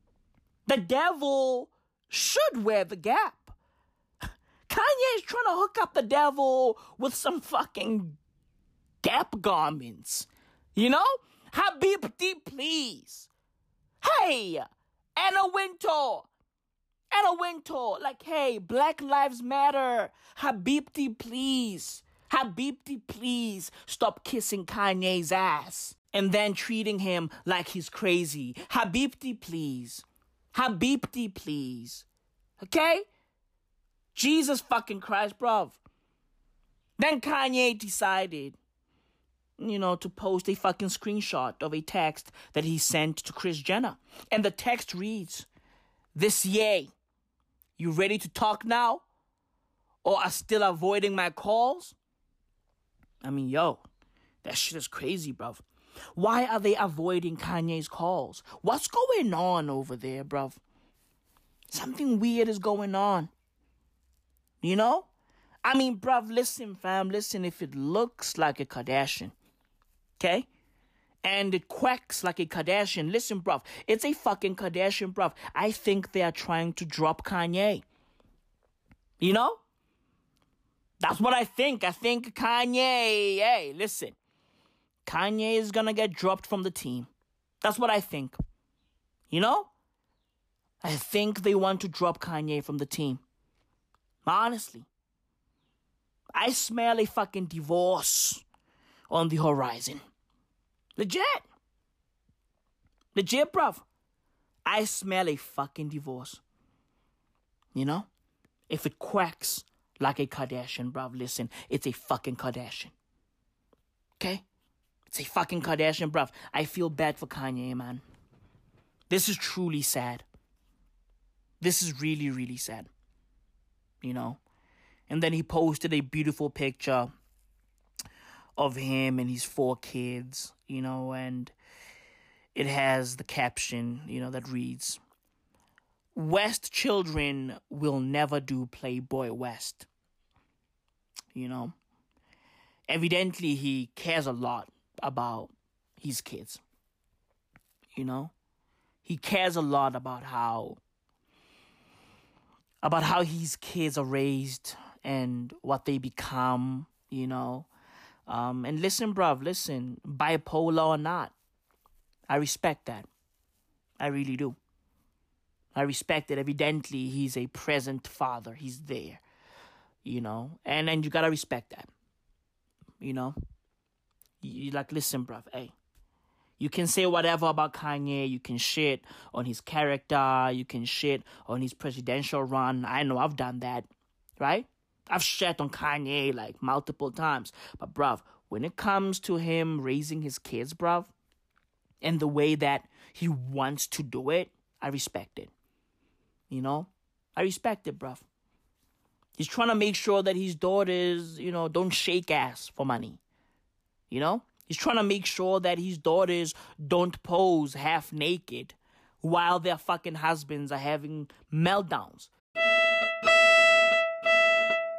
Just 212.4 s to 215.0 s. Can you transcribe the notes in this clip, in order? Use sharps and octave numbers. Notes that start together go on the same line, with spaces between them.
E5
E5
E5